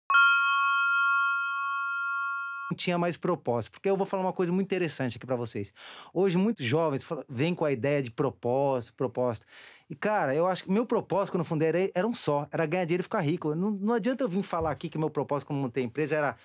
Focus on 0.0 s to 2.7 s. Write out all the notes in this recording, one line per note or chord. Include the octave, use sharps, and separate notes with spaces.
C#6 F6